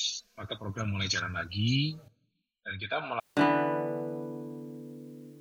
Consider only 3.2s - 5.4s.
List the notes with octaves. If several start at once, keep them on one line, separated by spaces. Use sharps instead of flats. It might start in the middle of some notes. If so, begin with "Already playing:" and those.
D3 E3 B3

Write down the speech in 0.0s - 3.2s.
maka program mulai jalan lagi dan kita